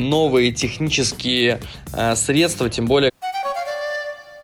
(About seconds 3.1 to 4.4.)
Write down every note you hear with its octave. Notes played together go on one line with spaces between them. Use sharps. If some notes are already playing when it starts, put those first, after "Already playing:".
F#5
G5
C#5
F5
D5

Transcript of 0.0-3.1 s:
новые технические э, средства, тем более